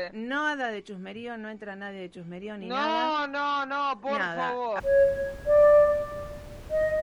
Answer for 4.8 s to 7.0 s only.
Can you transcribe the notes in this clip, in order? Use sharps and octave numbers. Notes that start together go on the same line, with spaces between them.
C#5
D5
D#5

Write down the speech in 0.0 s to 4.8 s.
Nada de chusmerío, no entra nadie de chusmerío ni nada. No, no, no, por favor.